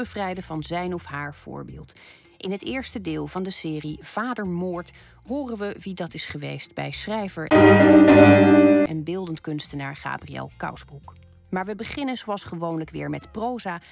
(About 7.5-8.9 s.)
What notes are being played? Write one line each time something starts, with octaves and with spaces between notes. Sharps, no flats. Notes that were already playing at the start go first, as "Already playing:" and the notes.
G#2 G3 D#4
D4
G#2 G3 D4